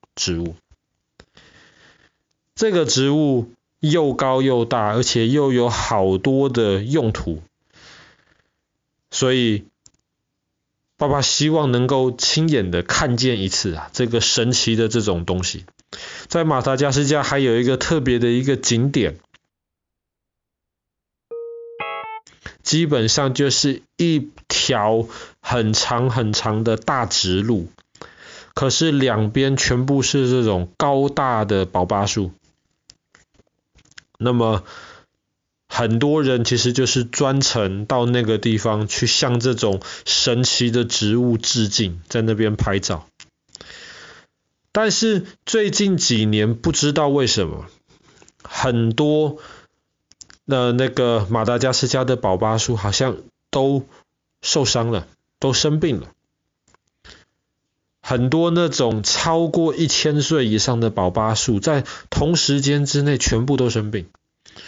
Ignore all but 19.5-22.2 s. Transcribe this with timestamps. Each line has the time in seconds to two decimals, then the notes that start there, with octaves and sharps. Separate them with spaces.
21.31 A#4
21.80 G#4 C#5 E5
22.04 A4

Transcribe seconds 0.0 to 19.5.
植物。这个植物又高又大，而且又有好多的用途，所以。爸爸希望能够亲眼的看见一次啊，这个神奇的这种东西。在马达加斯加还有一个特别的一个景点，